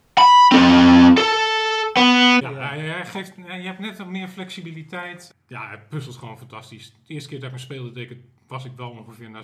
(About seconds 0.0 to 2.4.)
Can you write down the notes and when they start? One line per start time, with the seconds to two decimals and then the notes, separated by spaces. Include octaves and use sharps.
0.18 B5
0.52 C4 A4
1.18 A4
1.97 B3